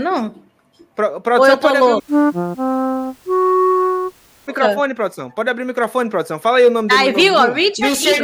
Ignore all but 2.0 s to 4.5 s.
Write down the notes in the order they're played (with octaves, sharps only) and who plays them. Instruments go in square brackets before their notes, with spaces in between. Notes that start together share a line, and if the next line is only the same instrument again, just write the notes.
[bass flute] D4
F3
C4
F#4